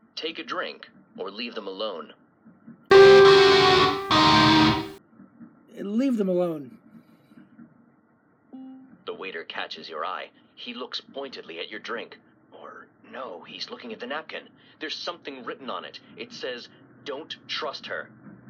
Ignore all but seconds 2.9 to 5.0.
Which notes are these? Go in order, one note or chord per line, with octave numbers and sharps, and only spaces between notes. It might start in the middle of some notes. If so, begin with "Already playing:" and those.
F#4 G4 C5
D3 F#4
D2 D#4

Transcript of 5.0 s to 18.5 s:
Leave them alone. The waiter catches your eye. He looks pointedly at your drink. No, he's looking at the napkin. There's something written on it. It says, Don't trust her.